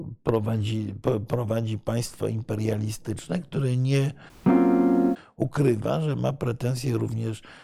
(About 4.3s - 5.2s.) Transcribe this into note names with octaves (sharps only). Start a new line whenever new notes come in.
F#3 A#3 C4 C#4 F4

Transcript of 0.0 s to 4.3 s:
prowadzi, prowadzi państwo imperialistyczne, które nie